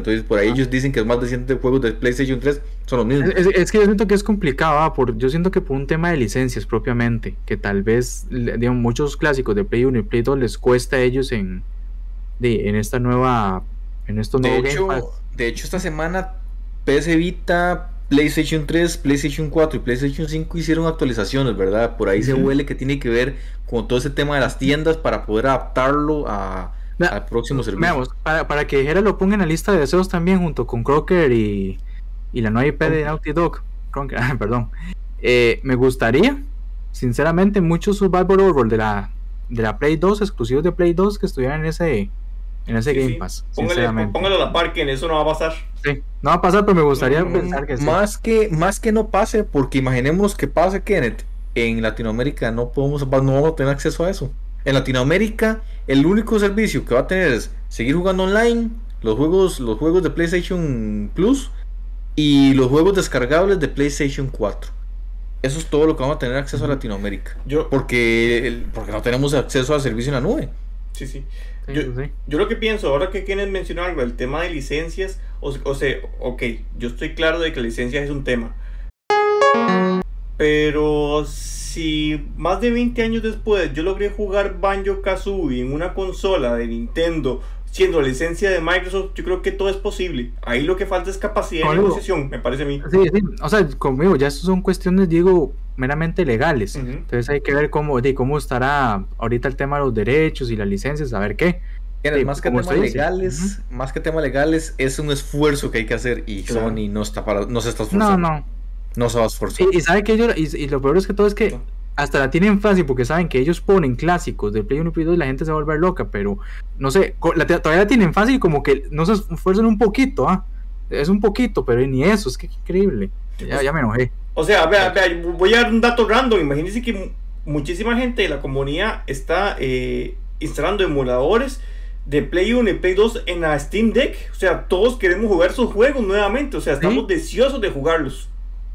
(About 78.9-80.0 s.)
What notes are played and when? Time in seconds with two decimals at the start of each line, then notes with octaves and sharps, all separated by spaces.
79.10 G#4
79.41 C#5
79.54 A#3
79.68 F#3